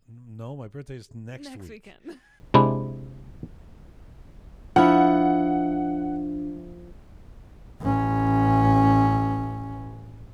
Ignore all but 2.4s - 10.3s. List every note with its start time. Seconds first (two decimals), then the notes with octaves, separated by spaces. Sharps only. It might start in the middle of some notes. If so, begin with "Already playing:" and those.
2.54 C3 G#3 D4 E4
4.76 F3 D4 E4 F#5
7.81 A1 C#4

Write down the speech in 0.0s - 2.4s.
No, my birthday is next, Next week. weekend.